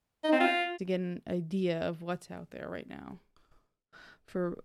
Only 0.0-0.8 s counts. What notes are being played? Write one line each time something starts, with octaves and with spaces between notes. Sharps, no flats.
D#4
C4
F4